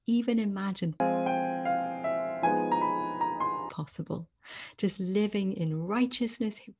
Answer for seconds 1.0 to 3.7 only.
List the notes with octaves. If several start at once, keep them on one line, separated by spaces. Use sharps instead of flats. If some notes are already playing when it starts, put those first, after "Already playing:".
Already playing: F3 G#3 C4 F4 G#5
G5
F5
E5
F3 G#3 B3 D#4 G#5
A#5
B5
A#5
C6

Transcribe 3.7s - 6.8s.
possible. Just living in righteousness,